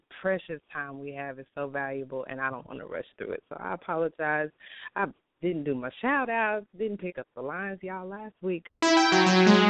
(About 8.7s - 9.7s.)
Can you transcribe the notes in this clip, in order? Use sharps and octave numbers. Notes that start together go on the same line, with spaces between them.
E4
G5
F#3
F#3
G#3